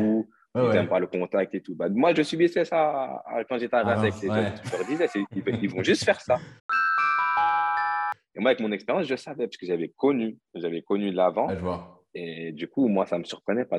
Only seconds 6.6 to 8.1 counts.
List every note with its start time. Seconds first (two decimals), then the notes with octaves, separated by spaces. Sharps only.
6.69 E6 F#6 G6 E7
6.98 D6 D7 E7
7.19 B5 E6
7.37 G#5
7.77 A6